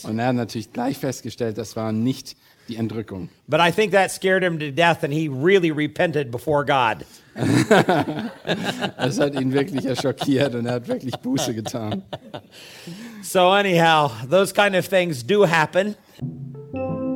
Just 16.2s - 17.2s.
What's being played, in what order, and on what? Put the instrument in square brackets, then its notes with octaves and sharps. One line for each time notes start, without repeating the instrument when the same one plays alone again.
[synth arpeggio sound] C#3 E3 B3
A4
[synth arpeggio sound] G2 E7 [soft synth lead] C4
[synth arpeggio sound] E3 A3 E4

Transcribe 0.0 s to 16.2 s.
Und er hat natürlich gleich festgestellt, das war nicht die Entrückung. But I think that scared him to death, and he really repented before God. Das hat ihn wirklich ja schockiert und er hat wirklich Buße getan. So, anyhow, those kind of things do happen.